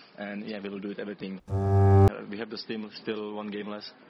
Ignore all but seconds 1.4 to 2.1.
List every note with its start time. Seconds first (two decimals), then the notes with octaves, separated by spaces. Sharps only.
1.52 G2